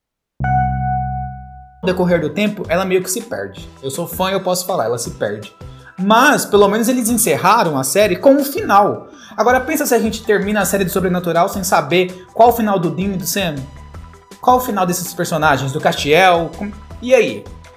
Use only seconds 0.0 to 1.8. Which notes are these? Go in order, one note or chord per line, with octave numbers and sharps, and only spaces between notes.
C2 F#5